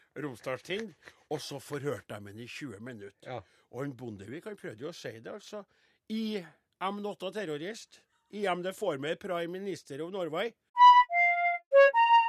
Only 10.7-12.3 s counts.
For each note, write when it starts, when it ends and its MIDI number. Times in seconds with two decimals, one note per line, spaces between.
10.76 11.00 83
11.11 11.55 77
11.73 11.86 73
11.94 12.25 82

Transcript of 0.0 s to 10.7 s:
Romsdalstid. Og så forhørte de ham i 20 minutter. Ja. Og en Bondevik han prøvde jo å si det, altså. I am not a terrorist. I am the former prime minister of Norway.